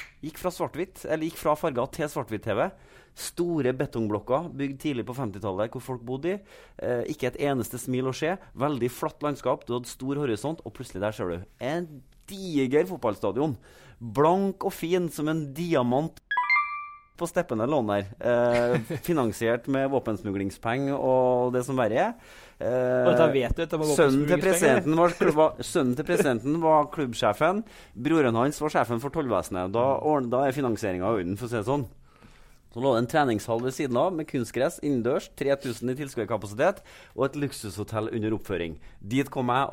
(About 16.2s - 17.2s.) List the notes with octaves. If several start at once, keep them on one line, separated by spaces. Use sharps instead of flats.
G#6
B5
D6
C7
D6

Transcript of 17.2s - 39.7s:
på steppene lå den der. Eh, finansiert med våpensmuglingspenger og det som verre er. Eh, var sønnen, til presidenten var, klubba, sønnen til presidenten var klubbsjefen. Broren hans var sjefen for tollvesenet. Da, da er finansieringa i orden, for å si det sånn. Så lå det en treningshall ved siden av med kunstgress innendørs, 3000 i tilskuerkapasitet og et luksushotell under oppføring. Dit kom jeg